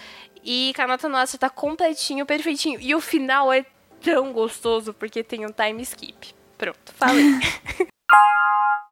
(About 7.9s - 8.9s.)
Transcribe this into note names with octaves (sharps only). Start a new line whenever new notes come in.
G#5 C6 D#6 F6